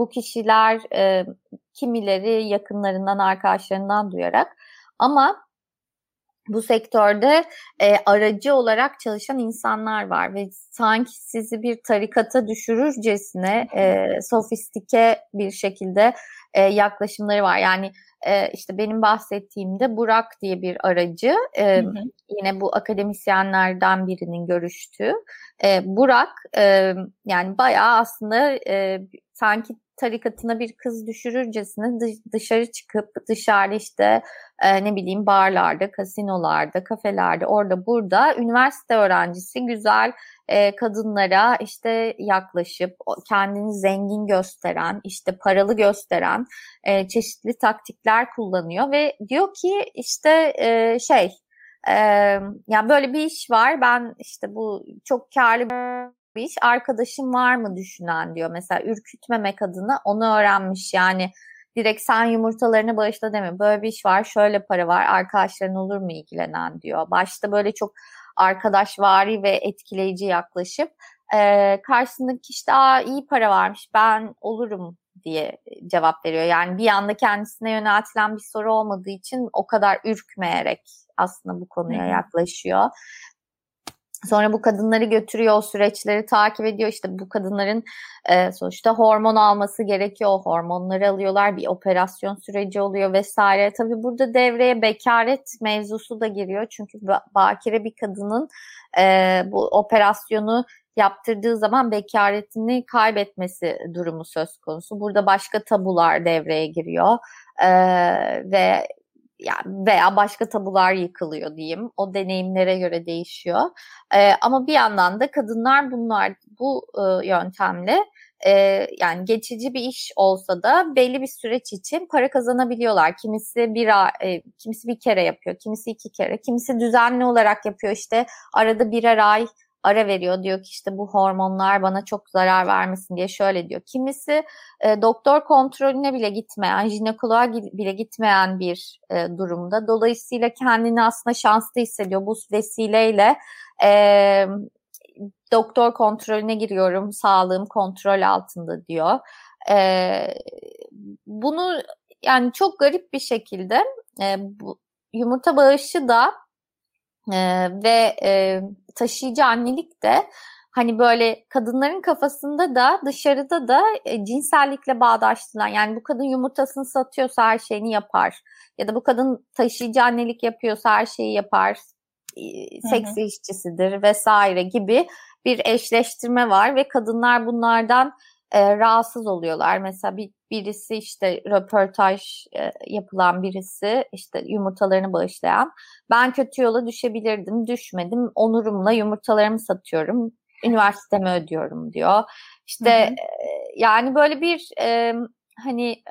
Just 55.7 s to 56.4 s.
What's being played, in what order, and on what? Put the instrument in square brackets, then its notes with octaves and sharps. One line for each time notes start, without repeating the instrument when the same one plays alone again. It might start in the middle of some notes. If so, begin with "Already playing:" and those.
Already playing: [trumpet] B3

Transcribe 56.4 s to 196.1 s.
bir iş. Arkadaşım var mı düşünen diyor. Mesela ürkütmemek adına onu öğrenmiş. Yani direkt sen yumurtalarını bağışla demiyor. Böyle bir iş var, şöyle para var, arkadaşların olur mu ilgilenen diyor. Başta böyle çok arkadaşvari ve etkileyici yaklaşıp e, karşısındaki işte Aa, iyi para varmış ben olurum diye cevap veriyor. Yani bir anda kendisine yöneltilen bir soru olmadığı için o kadar ürkmeyerek aslında bu konuya yaklaşıyor. Sonra bu kadınları götürüyor, o süreçleri takip ediyor. İşte bu kadınların e, sonuçta hormon alması gerekiyor. O hormonları alıyorlar, bir operasyon süreci oluyor vesaire. Tabii burada devreye bekaret mevzusu da giriyor. Çünkü bakire bir kadının e, bu operasyonu yaptırdığı zaman bekaretini kaybetmesi durumu söz konusu. Burada başka tabular devreye giriyor ee, ve yani veya başka tabular yıkılıyor diyeyim. O deneyimlere göre değişiyor. Ee, ama bir yandan da kadınlar bunlar bu e, yöntemle e, yani geçici bir iş olsa da belli bir süreç için para kazanabiliyorlar. Kimisi bir e, kimisi bir kere yapıyor, kimisi iki kere, kimisi düzenli olarak yapıyor. İşte arada birer ay ara veriyor. Diyor ki işte bu hormonlar bana çok zarar vermesin diye şöyle diyor. Kimisi e, doktor kontrolüne bile gitmeyen, jinekoloğa bile gitmeyen bir e, durumda. Dolayısıyla kendini aslında şanslı hissediyor. Bu vesileyle e, doktor kontrolüne giriyorum, sağlığım kontrol altında diyor. E, bunu yani çok garip bir şekilde e, bu, yumurta bağışı da e, ve e, taşıyıcı annelik de hani böyle kadınların kafasında da dışarıda da e, cinsellikle bağdaştıran yani bu kadın yumurtasını satıyorsa her şeyini yapar ya da bu kadın taşıyıcı annelik yapıyorsa her şeyi yapar seks işçisidir vesaire gibi bir eşleştirme var ve kadınlar bunlardan e, rahatsız oluyorlar. Mesela bir birisi işte röportaj e, yapılan birisi işte yumurtalarını bağışlayan ben kötü yola düşebilirdim düşmedim onurumla yumurtalarımı satıyorum üniversitemi ödüyorum diyor. İşte hı hı. E, yani böyle bir e, hani